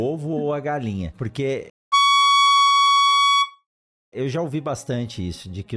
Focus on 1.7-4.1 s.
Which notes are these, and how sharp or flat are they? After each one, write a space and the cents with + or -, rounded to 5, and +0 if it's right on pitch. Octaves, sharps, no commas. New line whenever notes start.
C#6 +25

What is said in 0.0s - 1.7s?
ovo ou a galinha? Porque